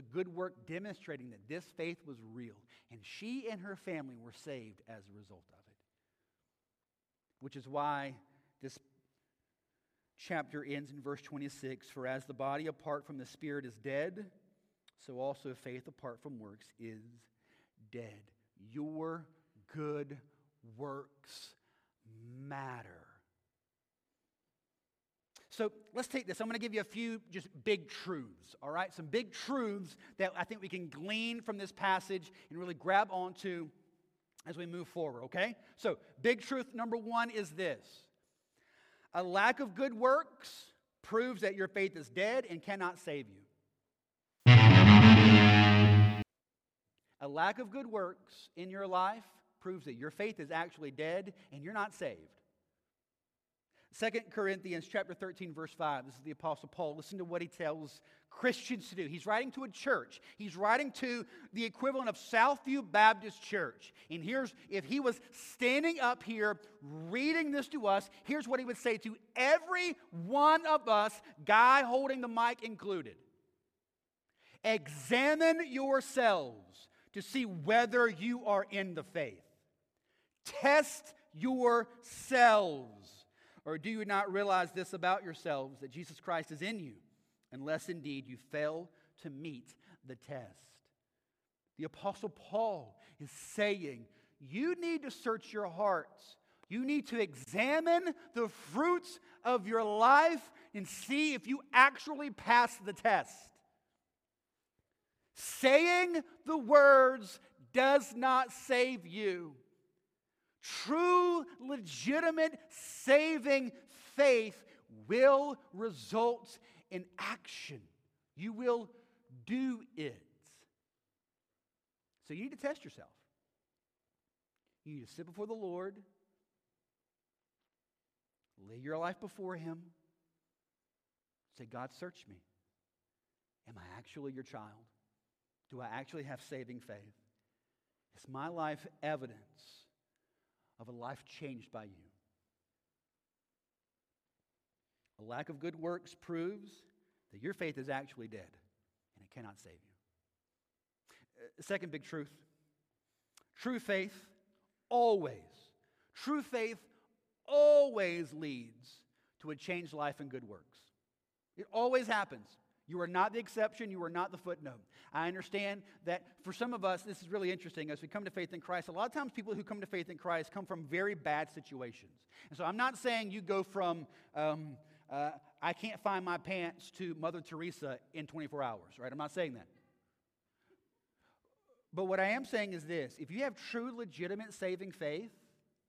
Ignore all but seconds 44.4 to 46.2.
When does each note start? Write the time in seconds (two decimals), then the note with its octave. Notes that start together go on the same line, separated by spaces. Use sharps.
44.48 B2
44.55 A2
44.70 F#2
44.86 G#2
45.01 A2
45.16 G#2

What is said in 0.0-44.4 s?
good work demonstrating that this faith was real. And she and her family were saved as a result of it which is why this chapter ends in verse 26 For as the body apart from the spirit is dead, so also faith apart from works is dead. Your good works matter. So let's take this. I'm going to give you a few just big truths, all right? Some big truths that I think we can glean from this passage and really grab onto as we move forward, okay? So, big truth number one is this a lack of good works proves that your faith is dead and cannot save you.